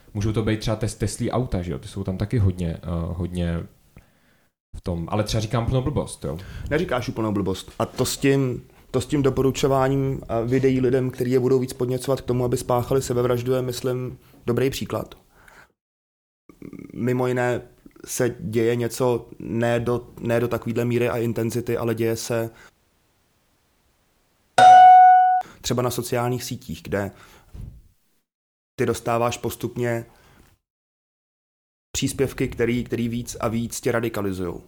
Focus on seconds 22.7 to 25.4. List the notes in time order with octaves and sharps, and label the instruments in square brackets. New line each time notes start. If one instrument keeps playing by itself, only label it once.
[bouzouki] F#5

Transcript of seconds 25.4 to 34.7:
třeba na sociálních sítích, kde ty dostáváš postupně příspěvky, který, který víc a víc tě radikalizují.